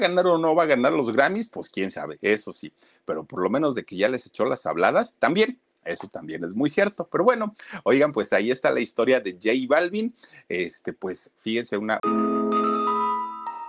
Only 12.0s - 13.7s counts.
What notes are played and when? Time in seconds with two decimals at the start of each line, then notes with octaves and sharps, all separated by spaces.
12.03 A3 C4 E4 G#4 D#6
12.52 D#6
12.64 E6
12.75 D#6
12.87 B5
13.47 A#5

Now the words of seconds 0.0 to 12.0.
ganar o no va a ganar los Grammys, pues quién sabe, eso sí, pero por lo menos de que ya les echó las habladas, también. Eso también es muy cierto. Pero bueno, oigan, pues ahí está la historia de J Balvin. Este, pues fíjense, una,